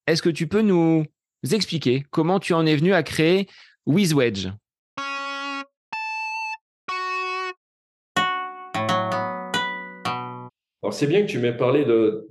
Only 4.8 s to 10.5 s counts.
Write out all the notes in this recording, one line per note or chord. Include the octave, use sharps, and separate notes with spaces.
C#4
A5
F#4
F#4
A2
F#3
B3
B4
B2